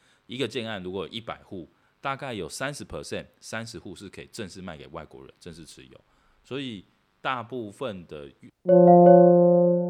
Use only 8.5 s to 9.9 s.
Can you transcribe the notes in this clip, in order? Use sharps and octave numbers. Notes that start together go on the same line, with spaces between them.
F3 C#5
F5
C#5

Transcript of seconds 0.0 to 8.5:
一个建案如果一百户。大概有三十 percent，三十户是可以正式卖给外国人，正式持有。所以大部分的